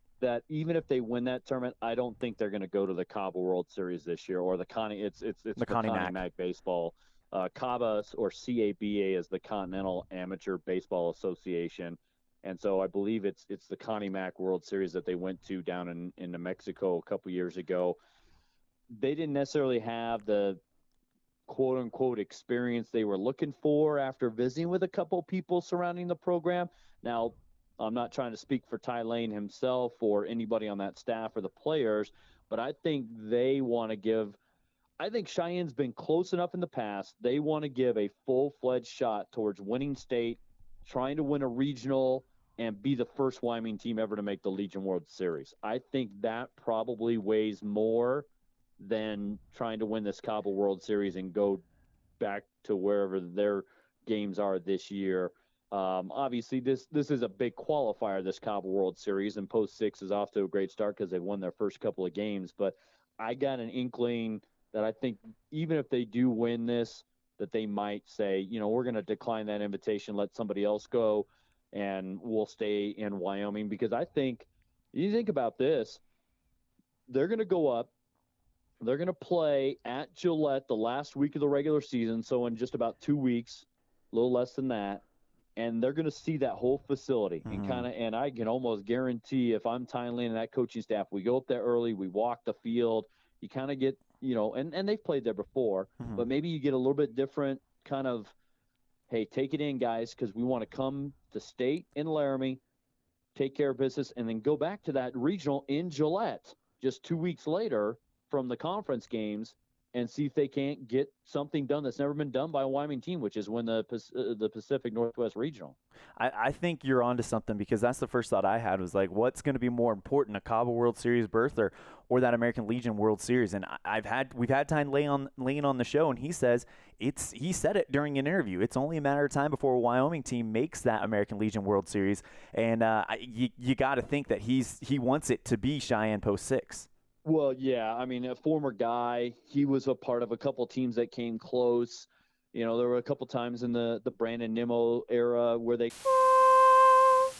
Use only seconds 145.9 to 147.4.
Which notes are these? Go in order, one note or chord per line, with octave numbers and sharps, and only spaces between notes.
C5